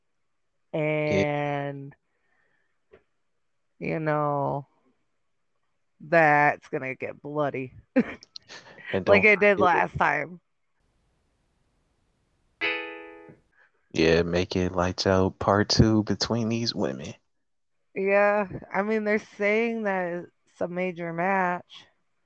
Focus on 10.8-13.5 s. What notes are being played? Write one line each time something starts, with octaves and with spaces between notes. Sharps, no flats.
E4 G#4 A4 B4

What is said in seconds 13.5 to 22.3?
Yeah, make it lights out part two between these women. Yeah, I mean they're saying that it's a major match,